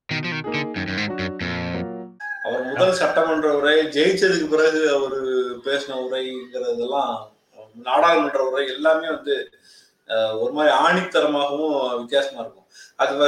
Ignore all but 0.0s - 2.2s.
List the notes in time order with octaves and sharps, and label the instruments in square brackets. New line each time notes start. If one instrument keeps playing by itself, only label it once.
[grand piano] B2 [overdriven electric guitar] D#3
[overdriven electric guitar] F3
D#3
[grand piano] A#3 D#4 G#4
[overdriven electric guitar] D3
[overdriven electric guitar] F#2 [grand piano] D#3
[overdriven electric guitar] F#2
G#2
[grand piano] F#3 D4 F#4
[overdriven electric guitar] F#2
[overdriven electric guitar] F2 [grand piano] A#2
[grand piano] F#3 A#3 F4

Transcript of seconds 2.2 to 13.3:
அவர் முதல் சட்டமன்ற உரை ஜெயிச்சதுக்கு பிறகு அவர் பேசின உரைங்கிறதெல்லாம் நாடாளுமன்ற உரை எல்லாமே வந்து ஒரு மாதிரி ஆணித்தரமாகவும் வித்தியாசமா இருக்கும். அது